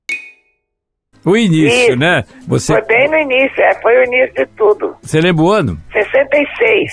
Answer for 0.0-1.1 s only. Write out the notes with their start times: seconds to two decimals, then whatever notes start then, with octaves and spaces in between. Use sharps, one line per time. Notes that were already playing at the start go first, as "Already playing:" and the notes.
0.09 C#7 D#7